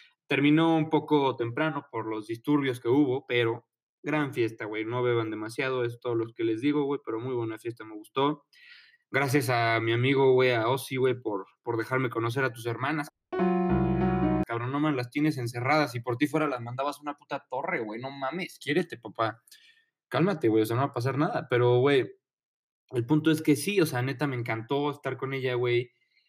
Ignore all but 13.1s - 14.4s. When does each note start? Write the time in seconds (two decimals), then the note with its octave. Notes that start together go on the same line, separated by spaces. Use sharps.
13.32 F#4
13.39 F#3 F4
13.69 C2
14.01 F#3
14.23 D#4